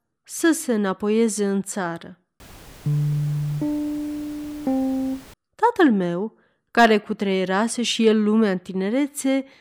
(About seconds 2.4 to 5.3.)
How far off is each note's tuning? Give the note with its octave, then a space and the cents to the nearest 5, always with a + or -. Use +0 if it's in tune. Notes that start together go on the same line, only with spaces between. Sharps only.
D3 +5
D4 +20
C4 +15